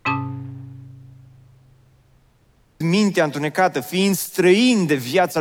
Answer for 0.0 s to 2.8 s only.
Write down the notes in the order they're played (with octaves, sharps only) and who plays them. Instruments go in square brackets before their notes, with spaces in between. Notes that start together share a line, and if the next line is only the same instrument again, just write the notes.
[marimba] G#2 C3 C#4 A5 D6 D#6